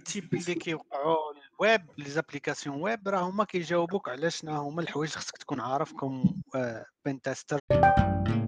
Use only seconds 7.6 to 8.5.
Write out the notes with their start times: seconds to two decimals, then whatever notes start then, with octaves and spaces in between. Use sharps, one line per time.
7.71 E2 G2 C3 D5
7.83 G5
7.97 A1 F#2 G3
8.28 A2 C#3 A#3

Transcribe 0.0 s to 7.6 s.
types اللي كيوقعوا ال web les applications web راه هما كيجاوبوك على شنو هما الحوايج اللي خصك تكون عارف comme pentester ال